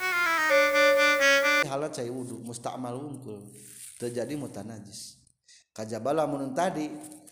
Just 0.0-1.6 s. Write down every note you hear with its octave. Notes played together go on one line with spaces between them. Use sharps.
F#4
F4
E4
D#4
D4 C#5
D4
D4
C#4
D4